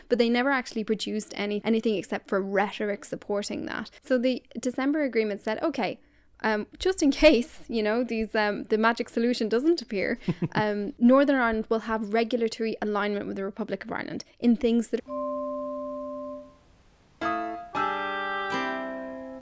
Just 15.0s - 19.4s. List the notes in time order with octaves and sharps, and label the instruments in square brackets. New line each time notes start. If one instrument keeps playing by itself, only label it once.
[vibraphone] C4 D5 C6
[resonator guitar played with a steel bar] A3 E4 [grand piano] F5 D#6
[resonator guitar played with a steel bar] G3 D4 G#4 [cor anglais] G4 [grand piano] G#5 E6
[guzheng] C4 E4 G5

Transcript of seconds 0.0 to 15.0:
But they never actually produced any anything except for rhetoric supporting that. So the December agreement said, okay, um, just in case you know these um, the magic solution doesn't appear, um, Northern Ireland will have regulatory alignment with the Republic of Ireland in things that